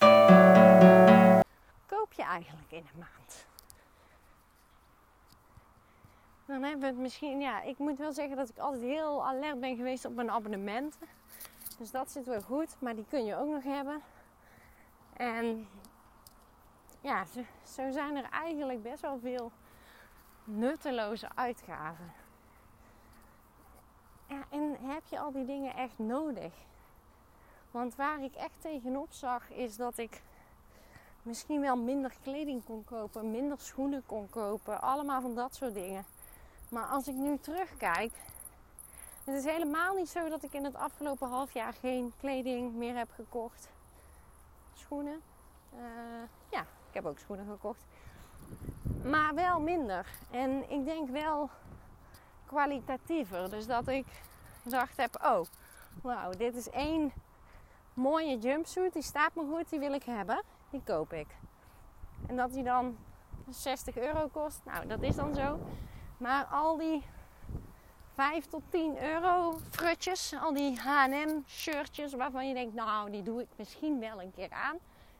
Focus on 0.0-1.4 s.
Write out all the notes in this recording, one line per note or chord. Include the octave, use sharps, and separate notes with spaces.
A2 D5
F#3
A2
F#3
A2